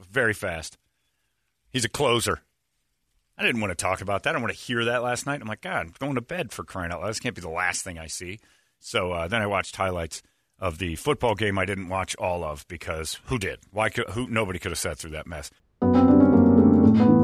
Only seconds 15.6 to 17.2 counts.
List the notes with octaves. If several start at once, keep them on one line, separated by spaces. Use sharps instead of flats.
F#2 B3
C4
D3 G3 D4
C#4
F#2 A#3
D3 G3 A3
A2 A3
B3
E3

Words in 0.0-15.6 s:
Very fast. He's a closer. I didn't want to talk about that. I didn't want to hear that last night. I'm like, God, I'm going to bed for crying out loud. This can't be the last thing I see. So uh, then I watched highlights of the football game I didn't watch all of because who did? Why could who nobody could have sat through that mess.